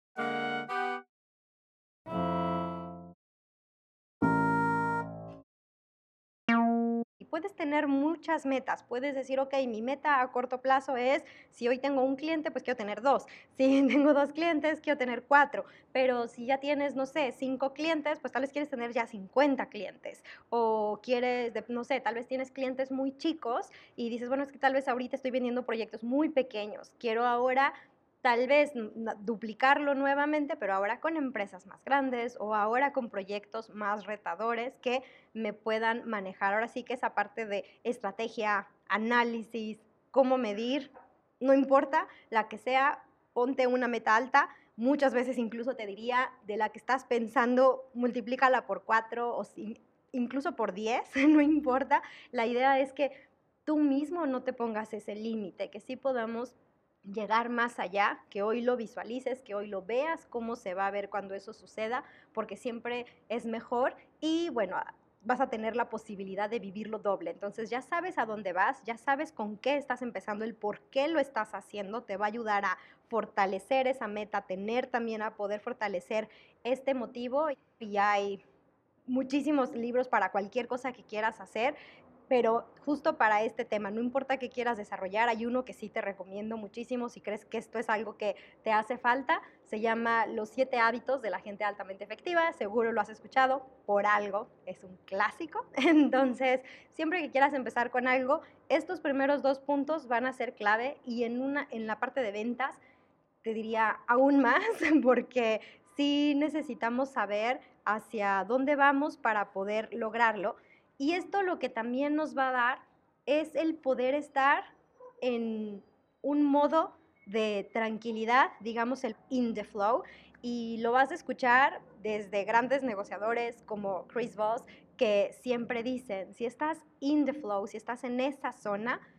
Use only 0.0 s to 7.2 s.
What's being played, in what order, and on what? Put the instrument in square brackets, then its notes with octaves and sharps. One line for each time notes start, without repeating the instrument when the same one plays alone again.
[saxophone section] D3 G#3 A#3 [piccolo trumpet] F#5
[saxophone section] B3 G4 [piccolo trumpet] F#5
[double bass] F2 E4
[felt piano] A1 [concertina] A#4
[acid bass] A#3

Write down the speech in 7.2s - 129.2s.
Y puedes tener muchas metas. Puedes decir, ok, mi meta a corto plazo es, si hoy tengo un cliente, pues quiero tener dos. Si tengo dos clientes, quiero tener cuatro. Pero si ya tienes, no sé, cinco clientes, pues tal vez quieres tener ya 50 clientes. O quieres, no sé, tal vez tienes clientes muy chicos y dices, bueno, es que tal vez ahorita estoy vendiendo proyectos muy pequeños. Quiero ahora tal vez duplicarlo nuevamente, pero ahora con empresas más grandes o ahora con proyectos más retadores que me puedan manejar. Ahora sí que esa parte de estrategia, análisis, cómo medir, no importa la que sea, ponte una meta alta. Muchas veces incluso te diría de la que estás pensando, multiplícala por cuatro o incluso por diez, no importa. La idea es que tú mismo no te pongas ese límite, que sí podamos llegar más allá, que hoy lo visualices, que hoy lo veas, cómo se va a ver cuando eso suceda, porque siempre es mejor y bueno, vas a tener la posibilidad de vivirlo doble. Entonces ya sabes a dónde vas, ya sabes con qué estás empezando, el por qué lo estás haciendo, te va a ayudar a fortalecer esa meta, tener también a poder fortalecer este motivo y hay muchísimos libros para cualquier cosa que quieras hacer pero justo para este tema, no importa qué quieras desarrollar, hay uno que sí te recomiendo muchísimo si crees que esto es algo que te hace falta, se llama Los siete hábitos de la gente altamente efectiva, seguro lo has escuchado por algo, es un clásico, entonces siempre que quieras empezar con algo, estos primeros dos puntos van a ser clave y en, una, en la parte de ventas te diría aún más porque sí necesitamos saber hacia dónde vamos para poder lograrlo y esto lo que también nos va a dar es el poder estar en un modo de tranquilidad, digamos el in the flow, y lo vas a escuchar desde grandes negociadores como Chris Voss, que siempre dicen, si estás in the flow, si estás en esa zona,